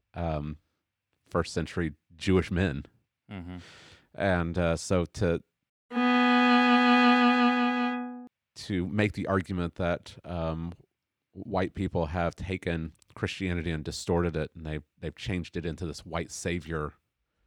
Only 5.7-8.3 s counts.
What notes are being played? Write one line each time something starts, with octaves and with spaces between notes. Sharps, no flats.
B3 G#5